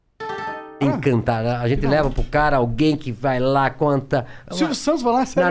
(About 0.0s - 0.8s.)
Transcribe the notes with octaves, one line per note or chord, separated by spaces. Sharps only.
A4
G4
A4
D#4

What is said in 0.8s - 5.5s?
encantar. A gente leva pro cara alguém que vai lá, conta. Silvio Santos vai lá, Não, sério?